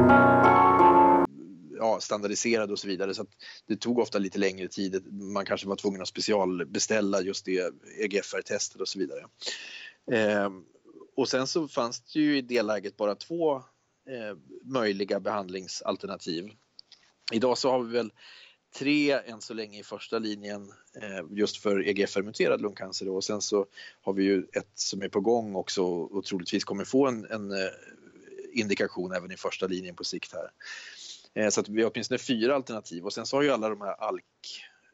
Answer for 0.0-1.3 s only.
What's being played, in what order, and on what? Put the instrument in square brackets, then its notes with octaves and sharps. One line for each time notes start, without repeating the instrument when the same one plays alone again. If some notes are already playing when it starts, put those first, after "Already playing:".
Already playing: [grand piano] F#2 B2 [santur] F4 A4
[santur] C#4
F#4 A4 C#5
F3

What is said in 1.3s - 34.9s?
ja, standardiserade och så vidare. Så det tog ofta lite längre tid. Man kanske var tvungen att specialbeställa just det EGFR-testet och så vidare. Eh, och sen så fanns det ju i det läget bara två eh, möjliga behandlingsalternativ. Idag så har vi väl tre än så länge i första linjen eh, just för EGFR-muterad lungcancer och sen så har vi ju ett som är på gång också och troligtvis kommer få en, en eh, indikation även i första linjen på sikt här. Eh, så att vi har åtminstone fyra alternativ och sen så har ju alla de här ALK